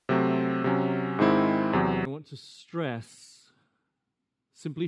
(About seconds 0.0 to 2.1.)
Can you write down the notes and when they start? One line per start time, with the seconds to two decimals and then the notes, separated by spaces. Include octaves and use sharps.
0.09 C3 F#3 A3 C4
0.64 C3 F#3 C#4
1.19 G#2 D#3 G#3 C4 E4
1.73 E2 C3 F#3